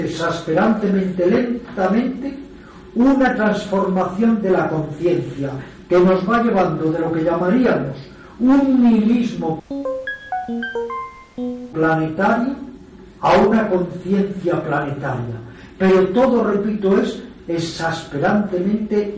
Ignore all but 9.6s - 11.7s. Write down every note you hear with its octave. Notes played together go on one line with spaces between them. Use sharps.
C#4
C5
G#6
F#5
A#3
G6
A#4
C6
B3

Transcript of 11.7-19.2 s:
planetario a una conciencia planetaria. Pero todo, repito, es exasperantemente